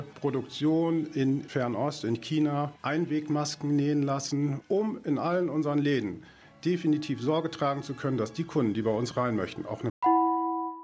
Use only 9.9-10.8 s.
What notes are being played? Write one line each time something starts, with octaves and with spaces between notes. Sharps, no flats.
E4 F#5 B5